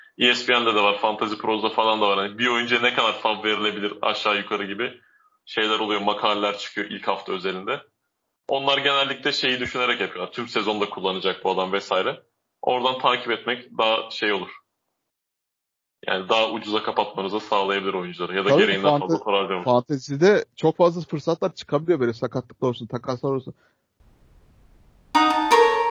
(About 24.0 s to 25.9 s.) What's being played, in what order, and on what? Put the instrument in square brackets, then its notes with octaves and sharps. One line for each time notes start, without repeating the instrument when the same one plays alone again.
[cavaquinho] D#4 F#5 A#5 D#6
A5
A4 A#4 C#5 C#6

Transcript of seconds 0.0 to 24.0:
ESPN'de de var. Fantasy Pro'da falan da var. Yani bir oyuncuya ne kadar fab verilebilir aşağı yukarı gibi şeyler oluyor. Makaleler çıkıyor ilk hafta özelinde. Onlar genellikle şeyi düşünerek yapıyorlar. Tüm sezonda kullanacak bu adam vesaire. Oradan takip etmek daha şey olur. Yani daha ucuza kapatmanızı sağlayabilir oyuncuları. Ya da Tabii gereğinden fante- fazla para harcamak. Fantezide çok fazla fırsatlar çıkabiliyor böyle sakatlıklar olsun, takaslar olsun.